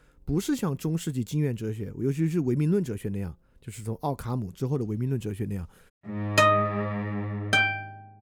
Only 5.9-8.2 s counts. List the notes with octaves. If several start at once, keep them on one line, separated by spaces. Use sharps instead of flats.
G#2
D#5
G5